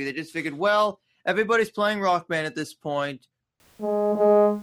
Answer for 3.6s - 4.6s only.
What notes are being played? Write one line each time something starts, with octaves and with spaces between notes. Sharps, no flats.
G#3
G#3